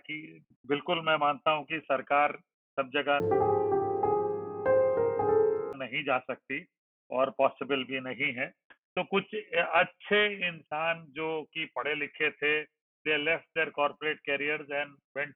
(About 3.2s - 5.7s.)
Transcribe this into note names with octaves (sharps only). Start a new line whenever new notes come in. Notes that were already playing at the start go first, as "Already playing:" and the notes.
Already playing: G#2 F3 A4
G4
G#4
G4
G#4
C5
A#4
G#4
A4